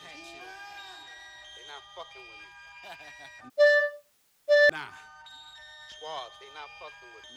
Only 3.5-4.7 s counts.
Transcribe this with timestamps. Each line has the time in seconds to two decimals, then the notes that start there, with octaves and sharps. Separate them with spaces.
3.58 D5
4.49 D5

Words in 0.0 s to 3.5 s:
They not fucking with me.